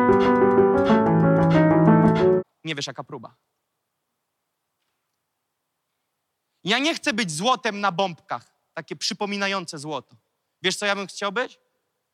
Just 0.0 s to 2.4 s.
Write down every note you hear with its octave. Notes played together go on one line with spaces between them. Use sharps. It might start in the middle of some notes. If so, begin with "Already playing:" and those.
Already playing: B3
G3
B3
G3
G3
C#4
A3
E3
C#4
E3
D#4
E3
A3
A3
F#3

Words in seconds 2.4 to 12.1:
nie wiesz jaka próba. Ja nie chcę być złotem na bombkach, takie przypominające złoto. Wiesz, co ja bym chciał być?